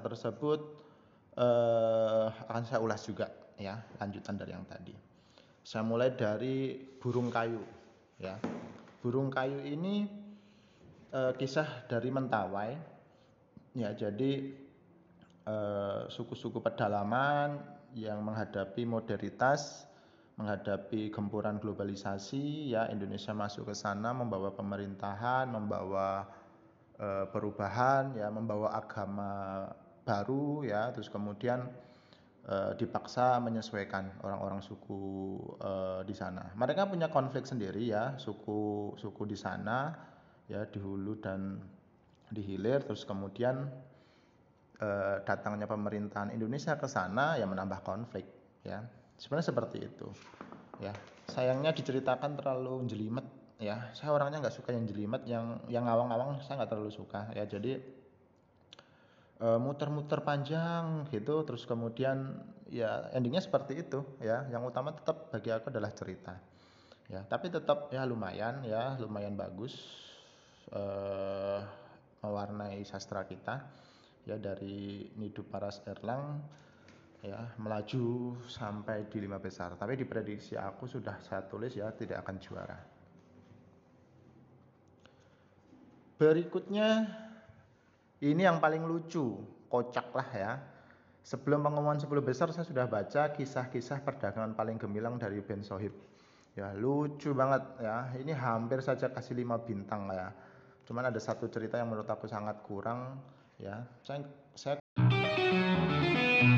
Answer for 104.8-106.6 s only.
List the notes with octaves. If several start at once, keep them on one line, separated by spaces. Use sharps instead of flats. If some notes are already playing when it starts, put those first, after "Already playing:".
B1
G4
D#5
F#4
F#3
E2
D3
F4
B3
B2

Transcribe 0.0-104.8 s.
tersebut eh, akan saya ulas juga ya, lanjutan dari yang tadi. Saya mulai dari burung kayu ya. Burung kayu ini eh, kisah dari Mentawai. Ya, jadi eh, suku-suku pedalaman yang menghadapi modernitas menghadapi gempuran globalisasi ya Indonesia masuk ke sana membawa pemerintahan membawa e, perubahan ya membawa agama baru ya terus kemudian e, dipaksa menyesuaikan orang-orang suku e, di sana. Mereka punya konflik sendiri ya suku suku di sana ya di hulu dan di hilir terus kemudian e, datangnya pemerintahan Indonesia ke sana ya menambah konflik ya sebenarnya seperti itu. Ya sayangnya diceritakan terlalu jelimet ya. Saya orangnya nggak suka yang jelimet yang yang ngawang-ngawang saya nggak terlalu suka ya. Jadi eh, muter-muter panjang gitu terus kemudian ya endingnya seperti itu ya. Yang utama tetap bagi aku adalah cerita ya. Tapi tetap ya lumayan ya lumayan bagus eh, mewarnai sastra kita ya dari Nidu Paras Erlang ya melaju sampai di lima besar. Tapi diprediksi aku sudah saya tulis ya tidak akan juara. Berikutnya ini yang paling lucu kocak lah ya. Sebelum pengumuman 10 besar saya sudah baca kisah-kisah perdagangan paling gemilang dari Ben Sohib. Ya lucu banget ya. Ini hampir saja kasih 5 bintang ya. Cuman ada satu cerita yang menurut aku sangat kurang ya saya saya